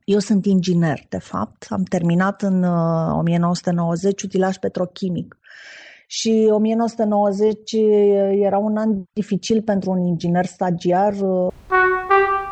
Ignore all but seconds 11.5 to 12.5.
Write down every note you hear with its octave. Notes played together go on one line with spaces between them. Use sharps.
F#4
G4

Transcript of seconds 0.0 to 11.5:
Eu sunt inginer, de fapt. Am terminat în 1990 uh, utilaj petrochimic și 1990 era un an dificil pentru un inginer stagiar.